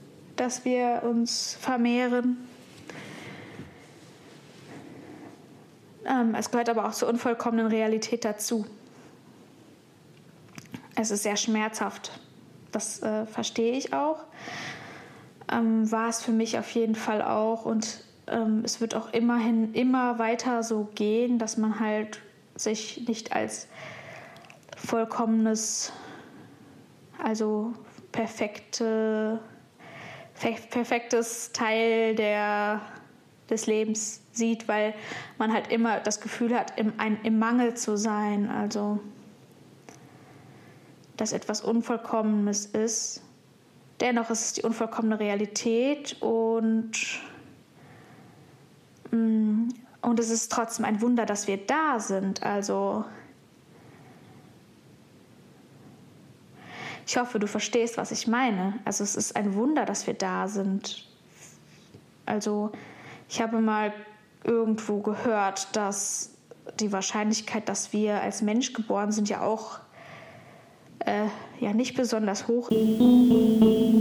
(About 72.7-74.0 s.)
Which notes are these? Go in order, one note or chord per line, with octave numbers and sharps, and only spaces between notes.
A3
B3
A3
A3